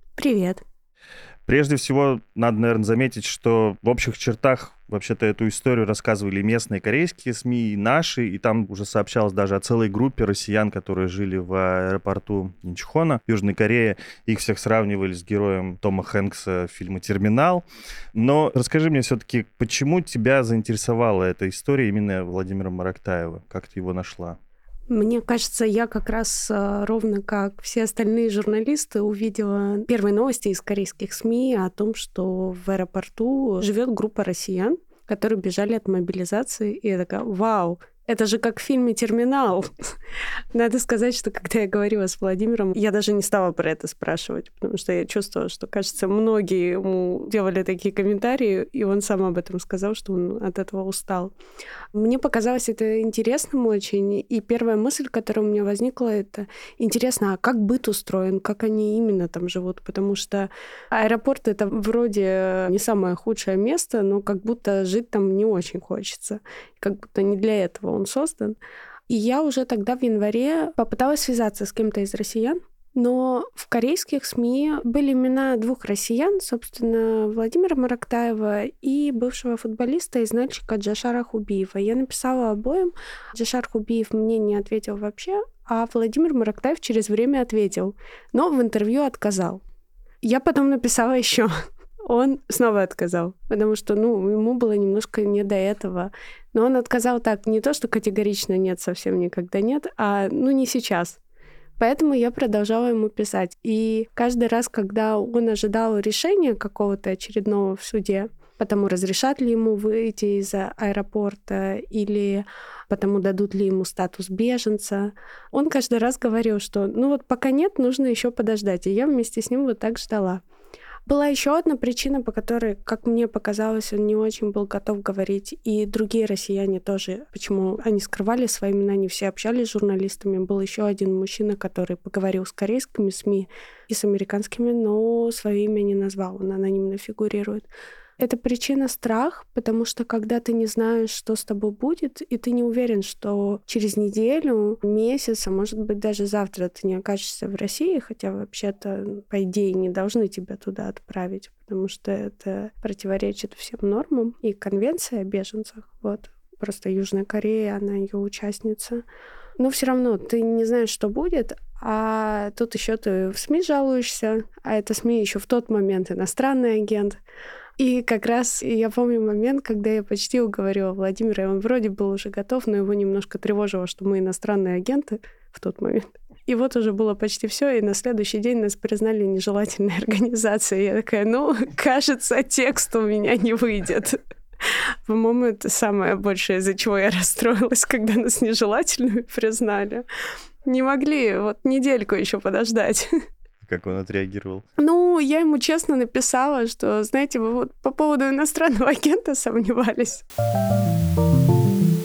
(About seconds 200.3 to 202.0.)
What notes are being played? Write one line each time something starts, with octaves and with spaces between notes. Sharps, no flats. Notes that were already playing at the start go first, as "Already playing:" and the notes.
A2 D5 F5
G3 E5 G5
A2 D5 F5
E3
F2
E3 A#4 D5
C3
A2 F4 A4
G3
E3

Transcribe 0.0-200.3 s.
Привет. Прежде всего, надо, наверное, заметить, что в общих чертах вообще-то эту историю рассказывали местные корейские СМИ и наши, и там уже сообщалось даже о целой группе россиян, которые жили в аэропорту Инчхона, Южной Корее. Их всех сравнивали с героем Тома Хэнкса фильма «Терминал». Но расскажи мне все-таки, почему тебя заинтересовала эта история именно Владимира Марактаева? Как ты его нашла? Мне кажется, я как раз э, ровно как все остальные журналисты увидела первые новости из корейских СМИ о том, что в аэропорту живет группа россиян, которые бежали от мобилизации. И я такая, вау, это же как в фильме «Терминал». Надо сказать, что когда я говорила с Владимиром, я даже не стала про это спрашивать, потому что я чувствовала, что, кажется, многие ему делали такие комментарии, и он сам об этом сказал, что он от этого устал. Мне показалось это интересным очень, и первая мысль, которая у меня возникла, это интересно, а как быт устроен, как они именно там живут, потому что аэропорт— это вроде не самое худшее место, но как будто жить там не очень хочется, как будто не для этого он создан. И я уже тогда в январе попыталась связаться с кем-то из россиян, но в корейских СМИ были имена двух россиян, собственно, Владимира Марактаева и бывшего футболиста и знальщика Джашара Хубиева. Я написала обоим. Джашар Хубиев мне не ответил вообще, а Владимир Марактаев через время ответил, но в интервью отказал. Я потом написала еще. Он снова отказал, потому что, ну, ему было немножко не до этого. Но он отказал так, не то, что категорично нет, совсем никогда нет, а ну не сейчас. Поэтому я продолжала ему писать. И каждый раз, когда он ожидал решения какого-то очередного в суде, потому разрешат ли ему выйти из аэропорта или потому дадут ли ему статус беженца. Он каждый раз говорил, что ну вот пока нет, нужно еще подождать. И я вместе с ним вот так ждала. Была еще одна причина, по которой, как мне показалось, он не очень был готов говорить. И другие россияне тоже, почему они скрывали свои имена, не все общались с журналистами. Был еще один мужчина, который поговорил с корейскими СМИ и с американскими, но свое имя не назвал, он анонимно фигурирует. Это причина страх, потому что когда ты не знаешь, что с тобой будет, и ты не уверен, что через неделю, месяц, а может быть даже завтра ты не окажешься в России, хотя вообще-то, по идее, не должны тебя туда отправить, потому что это противоречит всем нормам и конвенции о беженцах. Вот. Просто Южная Корея, она ее участница. Но все равно ты не знаешь, что будет, а тут еще ты в СМИ жалуешься, а это СМИ еще в тот момент иностранный агент. И как раз я помню момент, когда я почти уговорила Владимира, и он вроде был уже готов, но его немножко тревожило, что мы иностранные агенты в тот момент. И вот уже было почти все, и на следующий день нас признали нежелательной организацией. Я такая, ну, кажется, текст у меня не выйдет. По-моему, это самое большее, из-за чего я расстроилась, когда нас нежелательными признали. Не могли вот недельку еще подождать. Как он отреагировал? Ну, я ему честно написала, что, знаете, вы вот по поводу иностранного агента сомневались,